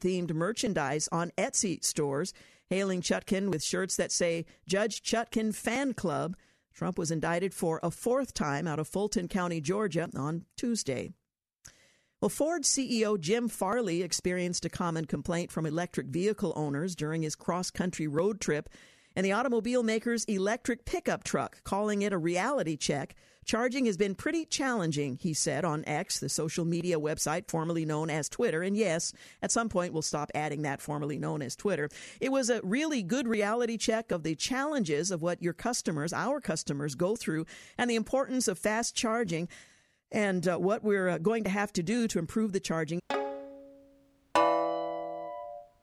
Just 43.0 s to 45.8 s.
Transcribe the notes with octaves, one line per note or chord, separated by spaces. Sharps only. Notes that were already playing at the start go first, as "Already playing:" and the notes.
C#4 G#4
E3 D4 D5 F5 B5